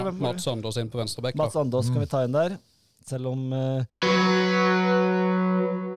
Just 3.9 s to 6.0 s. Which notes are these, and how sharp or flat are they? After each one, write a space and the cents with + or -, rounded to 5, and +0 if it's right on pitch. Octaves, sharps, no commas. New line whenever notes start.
F#3 +0 B4 +0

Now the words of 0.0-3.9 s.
Ja, Hvem? Mats Andås inn på venstrebekk. Mats Andås kan vi ta inn der, selv om